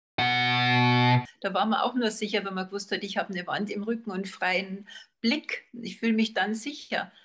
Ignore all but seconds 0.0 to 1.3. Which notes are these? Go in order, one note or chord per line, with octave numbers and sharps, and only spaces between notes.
B2 F#5